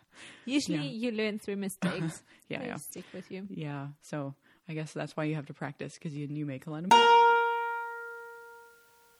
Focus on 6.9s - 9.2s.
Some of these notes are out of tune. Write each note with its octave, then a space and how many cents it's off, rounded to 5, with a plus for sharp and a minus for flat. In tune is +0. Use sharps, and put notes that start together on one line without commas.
A#4 +5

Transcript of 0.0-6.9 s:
usually yeah. you learn through mistakes. yeah, yeah, stick with you. yeah. So I guess that's why you have to practice because you you make a lot of